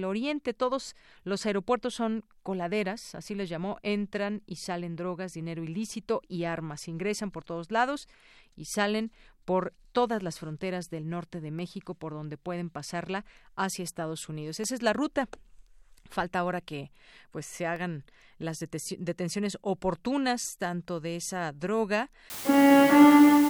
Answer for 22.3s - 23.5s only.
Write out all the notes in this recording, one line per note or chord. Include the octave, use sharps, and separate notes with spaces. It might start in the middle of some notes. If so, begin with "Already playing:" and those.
C#4
D4